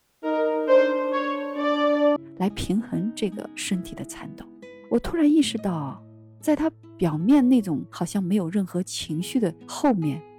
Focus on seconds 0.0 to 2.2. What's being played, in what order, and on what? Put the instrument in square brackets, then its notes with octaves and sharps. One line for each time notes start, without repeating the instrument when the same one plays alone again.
[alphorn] D#4 [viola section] A#4
[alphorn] D4 [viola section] C5
[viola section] C#5
[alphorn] D4 [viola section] D5